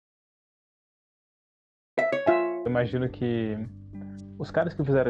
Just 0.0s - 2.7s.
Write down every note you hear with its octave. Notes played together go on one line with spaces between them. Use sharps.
E5
C#5
F4 E5 G#5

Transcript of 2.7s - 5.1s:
imagino que os caras que fizeram